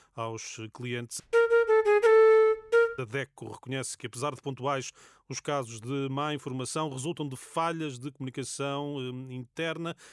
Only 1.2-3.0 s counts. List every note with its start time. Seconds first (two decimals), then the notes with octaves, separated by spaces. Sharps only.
1.33 A#4
1.50 A#4
1.68 A4
1.85 G#4
2.02 A#4
2.06 A4
2.72 A#4